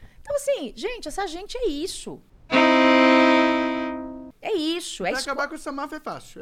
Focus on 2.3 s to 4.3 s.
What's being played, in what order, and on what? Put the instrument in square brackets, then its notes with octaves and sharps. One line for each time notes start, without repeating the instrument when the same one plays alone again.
[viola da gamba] C4 D#4 E4